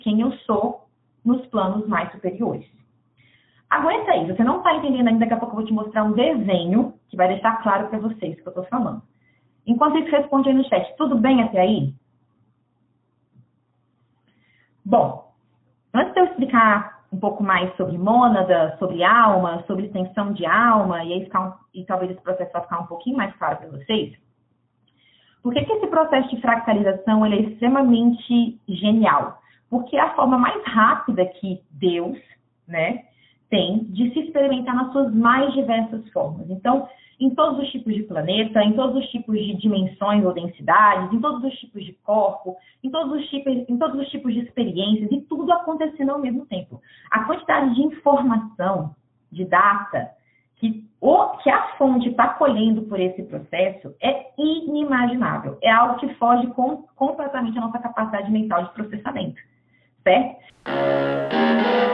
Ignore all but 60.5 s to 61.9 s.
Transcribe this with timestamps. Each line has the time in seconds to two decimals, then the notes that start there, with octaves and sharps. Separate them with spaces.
60.67 C#2
61.32 A#3 G4
61.60 G#3 B4